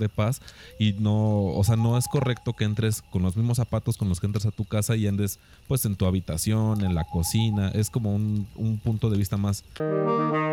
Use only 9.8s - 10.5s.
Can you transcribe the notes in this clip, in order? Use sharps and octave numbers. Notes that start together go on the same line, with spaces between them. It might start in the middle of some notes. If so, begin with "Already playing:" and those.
Already playing: D#3
G3
A#3
D#3
D#3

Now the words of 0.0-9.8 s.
de paz. Y no, o sea, no es correcto que entres con los mismos zapatos con los que entras a tu casa y andes pues en tu habitación, en la cocina. Es como un, un punto de vista más